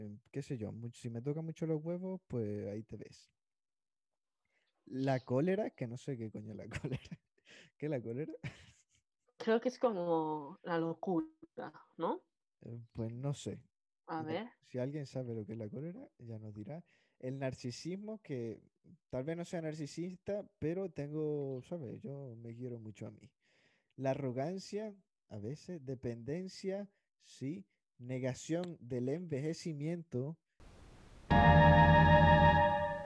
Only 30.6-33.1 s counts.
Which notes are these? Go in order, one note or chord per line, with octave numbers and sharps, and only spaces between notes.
F1 E2 G2 D#3 D5 F5 G#5 A#5